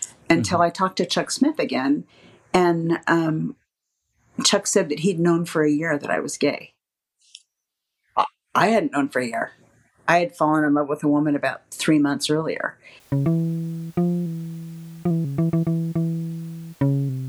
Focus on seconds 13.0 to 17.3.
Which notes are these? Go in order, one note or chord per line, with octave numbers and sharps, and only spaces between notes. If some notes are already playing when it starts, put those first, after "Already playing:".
C#3
E3
F3
E3
F3
E3
C#3
E3
E3
E3
E3
C#3
C3